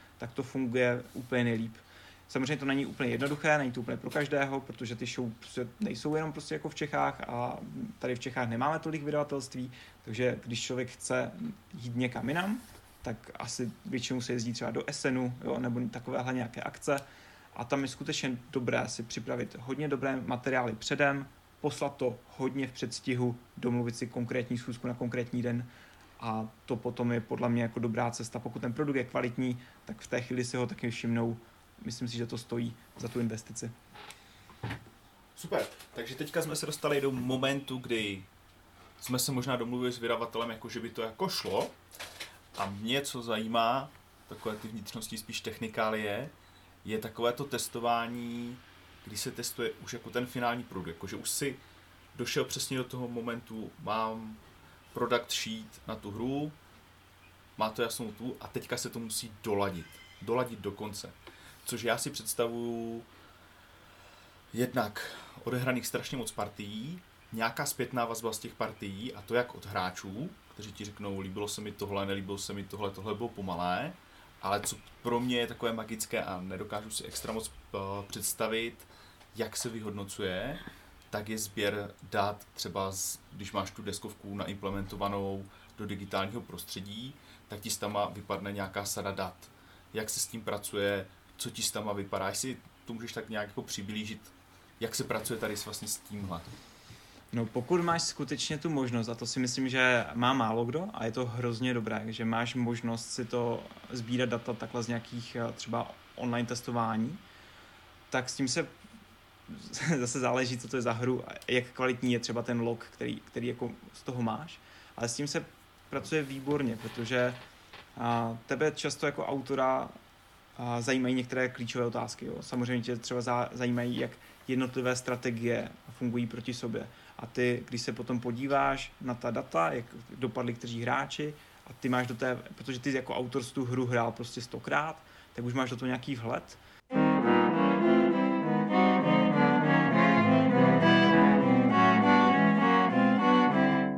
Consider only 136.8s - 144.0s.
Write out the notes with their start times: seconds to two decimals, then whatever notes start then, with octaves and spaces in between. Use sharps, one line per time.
136.92 D#3 G3 C4
137.22 A#2 G3 B3 D#4
137.52 E3 G3 A#3 C#4
137.82 E3 A3 C4 F4
138.12 G3 C4 E4
138.42 D#3 G#3 B3
138.71 G3 C4 D#4 F#4
139.02 D3 F3 G#3 C4 D#4
139.31 D3 F#3 B3 D4
139.61 D#3 F#3 A#3 C#4
139.91 C#3 F3 A3 C#4 F4
140.21 A2 E3 A3 C4
140.51 C3 E3 G3 B3
140.81 B2 G3 B3 E4
141.11 C#3 E3 G#3 B3
141.41 B2 G3 C4
141.71 A2 F#3 A3 C#4 F#4
142.00 G3 B3 D4 F#4
142.30 E3 G#3 C#4
142.60 F#3 A#3 C#4 F#4
142.90 B2 G#3 C4 F4
143.20 F#3 B3 D4 F#4
143.50 D3 G3 C4 E4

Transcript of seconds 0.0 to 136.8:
tak to funguje úplně nejlíp. Samozřejmě to není úplně jednoduché, není to úplně pro každého, protože ty show prostě nejsou jenom prostě jako v Čechách a tady v Čechách nemáme tolik vydavatelství, takže když člověk chce jít někam jinam, tak asi většinou se jezdí třeba do Esenu jo, nebo takovéhle nějaké akce a tam je skutečně dobré si připravit hodně dobré materiály předem, poslat to hodně v předstihu, domluvit si konkrétní schůzku na konkrétní den a to potom je podle mě jako dobrá cesta. Pokud ten produkt je kvalitní, tak v té chvíli si ho taky všimnou myslím si, že to stojí za tu investici. Super, takže teďka jsme se dostali do momentu, kdy jsme se možná domluvili s vydavatelem, jako že by to jako šlo. A mě, co zajímá, takové ty vnitřnosti, spíš technikálie, je takové to testování, kdy se testuje už jako ten finální produkt, jakože už si došel přesně do toho momentu, mám product sheet na tu hru, má to jasnou tu a teďka se to musí doladit. Doladit do konce což já si představuju jednak odehraných strašně moc partií, nějaká zpětná vazba z těch partií a to jak od hráčů, kteří ti řeknou, líbilo se mi tohle, nelíbilo se mi tohle, tohle bylo pomalé, ale co pro mě je takové magické a nedokážu si extra moc uh, představit, jak se vyhodnocuje, tak je sběr dat třeba, z, když máš tu deskovku naimplementovanou do digitálního prostředí, tak ti tam vypadne nějaká sada dat. Jak se s tím pracuje, co ti s tama vypadá, jestli to můžeš tak nějak jako přiblížit, jak se pracuje tady s vlastně s tímhle. No pokud máš skutečně tu možnost, a to si myslím, že má málo kdo a je to hrozně dobré, že máš možnost si to sbírat data takhle z nějakých eh, třeba online testování, tak s tím se zase záleží, co to je za hru jak kvalitní je třeba ten log, který, který jako z toho máš. Ale s tím se pracuje výborně, protože a, tebe často jako autora zajímají některé klíčové otázky. Jo. Samozřejmě tě třeba za, zajímají, jak jednotlivé strategie fungují proti sobě. A ty, když se potom podíváš na ta data, jak dopadli kteří hráči, a ty máš do té, protože ty jako autor tu hru hrál prostě stokrát, tak už máš do toho nějaký vhled